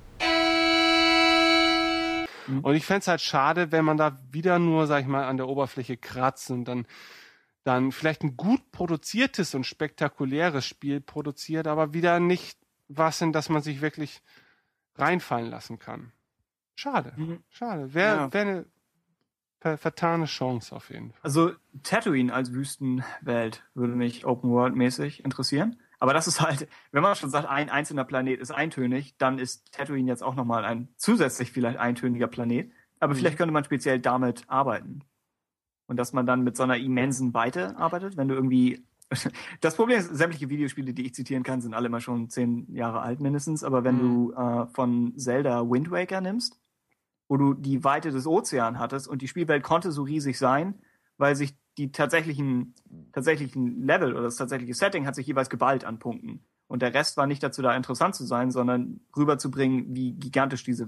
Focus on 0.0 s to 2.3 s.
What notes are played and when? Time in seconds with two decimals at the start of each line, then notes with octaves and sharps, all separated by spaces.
0.20 E4 F#5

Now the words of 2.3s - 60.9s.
Mhm. Und ich fände halt schade, wenn man da wieder nur, sag ich mal, an der Oberfläche kratzt und dann dann vielleicht ein gut produziertes und spektakuläres Spiel produziert, aber wieder nicht was, in das man sich wirklich reinfallen lassen kann. Schade, mhm. schade. Wäre ja. wär eine ver vertane Chance auf jeden Fall. Also Tatooine als Wüstenwelt würde mich Open World mäßig interessieren. Aber das ist halt, wenn man schon sagt, ein einzelner Planet ist eintönig, dann ist Tatooine jetzt auch nochmal ein zusätzlich vielleicht eintöniger Planet. Aber mhm. vielleicht könnte man speziell damit arbeiten. Und dass man dann mit so einer immensen Weite arbeitet, wenn du irgendwie das Problem ist, sämtliche Videospiele, die ich zitieren kann, sind alle immer schon zehn Jahre alt mindestens. Aber wenn mhm. du äh, von Zelda Wind Waker nimmst, wo du die Weite des Ozeans hattest und die Spielwelt konnte so riesig sein, weil sich die tatsächlichen, tatsächlichen Level oder das tatsächliche Setting hat sich jeweils geballt an Punkten. Und der Rest war nicht dazu da, interessant zu sein, sondern rüberzubringen, wie gigantisch diese